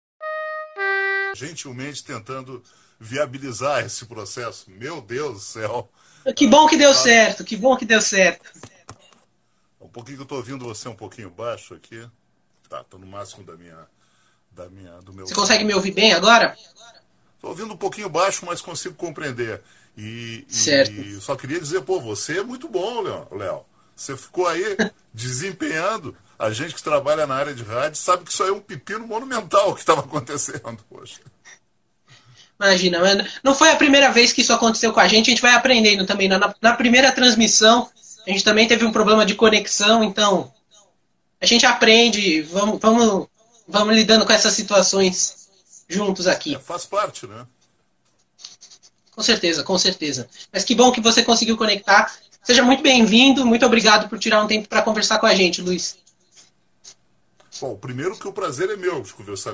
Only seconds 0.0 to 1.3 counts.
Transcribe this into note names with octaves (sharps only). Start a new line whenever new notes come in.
D#5
G4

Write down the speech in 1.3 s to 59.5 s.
gentilmente tentando viabilizar esse processo. Meu Deus do céu. Que bom que deu certo, que bom que deu certo. Um pouquinho que eu estou ouvindo você um pouquinho baixo aqui. tá, tô no máximo da minha, da minha, do meu. Você consegue me ouvir bem agora? Tô ouvindo um pouquinho baixo, mas consigo compreender. E, certo. e só queria dizer, pô, você é muito bom, Léo. Você ficou aí desempenhando. A gente que trabalha na área de rádio sabe que isso aí é um pepino monumental que estava acontecendo. Poxa. Imagina, não foi a primeira vez que isso aconteceu com a gente, a gente vai aprendendo também. Na, na primeira transmissão, a gente também teve um problema de conexão, então a gente aprende, vamos, vamos, vamos lidando com essas situações juntos aqui. É, faz parte, né? Com certeza, com certeza. Mas que bom que você conseguiu conectar. Seja muito bem-vindo, muito obrigado por tirar um tempo para conversar com a gente, Luiz. Bom, primeiro que o prazer é meu de conversar